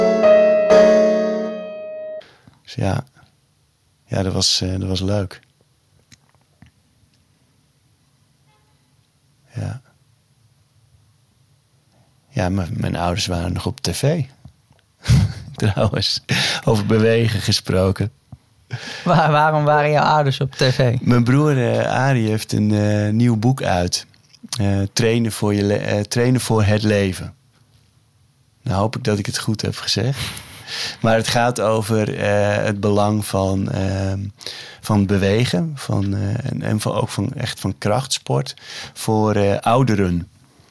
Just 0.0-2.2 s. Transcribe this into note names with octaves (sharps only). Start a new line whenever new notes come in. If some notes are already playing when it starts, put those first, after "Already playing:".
Already playing: F#3 A3 D#4 G#4 E5
D#5
F#3 A3 D#4 G#4 D#5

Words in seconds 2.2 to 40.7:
Dus ja, ja dat, was, dat was leuk. Ja. Ja, mijn ouders waren nog op tv. Trouwens, over bewegen gesproken. Waar, waarom waren jouw ouders op tv? Mijn broer eh Arie heeft een eh, nieuw boek uit. Eh, trainen, voor je trainen voor het leven. Nou hoop ik dat ik het goed heb gezegd. Maar het gaat over het belang van, ehm, van bewegen. Van, en en van, ook van, echt van krachtsport voor ouderen.